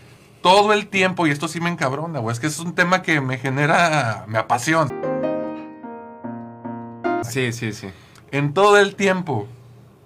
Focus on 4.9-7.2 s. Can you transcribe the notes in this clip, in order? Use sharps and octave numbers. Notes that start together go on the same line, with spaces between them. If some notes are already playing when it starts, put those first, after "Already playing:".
Already playing: D#3 F4 G4
D#3 C4 C5
D#4 D#5
D#4
A#3
A#2
A#2
D#4 F4 F5